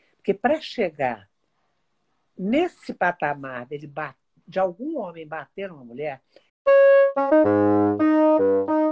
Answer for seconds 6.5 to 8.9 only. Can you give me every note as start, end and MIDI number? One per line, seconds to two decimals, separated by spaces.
6.67 7.06 73
7.17 7.26 61
7.31 7.40 63
7.44 7.92 44
7.99 8.37 63
8.38 8.61 43
8.68 8.88 63